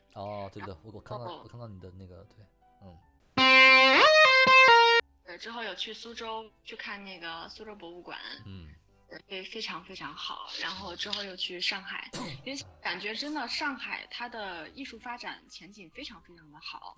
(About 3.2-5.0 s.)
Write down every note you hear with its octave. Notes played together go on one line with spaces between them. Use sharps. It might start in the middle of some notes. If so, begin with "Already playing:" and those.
C4
D#5
C5
C5
A#4